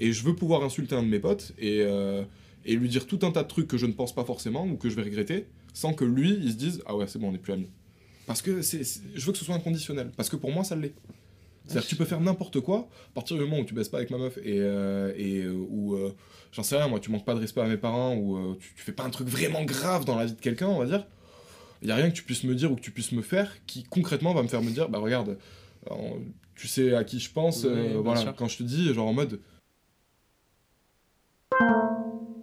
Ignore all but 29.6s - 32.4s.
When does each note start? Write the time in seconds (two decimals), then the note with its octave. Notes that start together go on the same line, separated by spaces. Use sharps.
31.52 C5
31.60 A#3
31.69 A3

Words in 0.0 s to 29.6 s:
Et je veux pouvoir insulter un de mes potes et, euh, et lui dire tout un tas de trucs que je ne pense pas forcément ou que je vais regretter sans que lui il se dise ah ouais c'est bon on n'est plus amis. Parce que c'est, je veux que ce soit inconditionnel. Parce que pour moi ça l'est. C'est-à-dire que tu peux faire n'importe quoi, à partir du moment où tu baisses pas avec ma meuf et, euh, et euh, où, euh, j'en sais rien, moi, tu manques pas de respect à mes parents ou euh, tu, tu fais pas un truc vraiment grave dans la vie de quelqu'un, on va dire, il y a rien que tu puisses me dire ou que tu puisses me faire qui concrètement va me faire me dire, bah regarde, tu sais à qui je pense, Oui, voilà, sûr. quand je te dis, genre en mode,